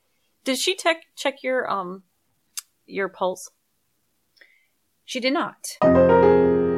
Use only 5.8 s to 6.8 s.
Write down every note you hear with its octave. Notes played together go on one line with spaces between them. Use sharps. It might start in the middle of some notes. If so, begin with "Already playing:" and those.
F2 C3 F3 D#5
C5
A#4
G#4